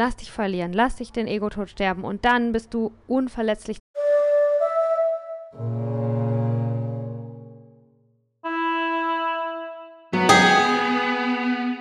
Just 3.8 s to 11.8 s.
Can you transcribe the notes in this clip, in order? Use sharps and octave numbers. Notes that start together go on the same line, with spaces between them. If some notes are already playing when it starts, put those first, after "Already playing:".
D5
E5
A#2 C#3
E4
F#3 B3
G#4 G5